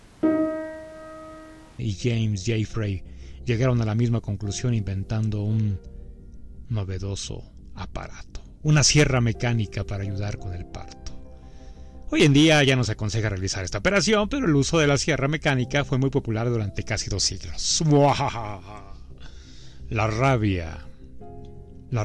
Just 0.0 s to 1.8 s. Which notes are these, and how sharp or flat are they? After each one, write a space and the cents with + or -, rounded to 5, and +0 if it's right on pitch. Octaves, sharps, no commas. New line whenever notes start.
D#4 +20